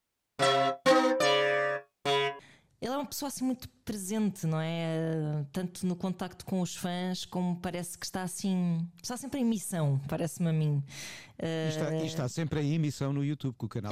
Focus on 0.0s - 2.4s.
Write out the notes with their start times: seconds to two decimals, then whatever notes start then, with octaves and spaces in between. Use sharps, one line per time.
0.39 C3 E5
0.86 B3 D#4
1.20 C#3 D5
2.05 C#3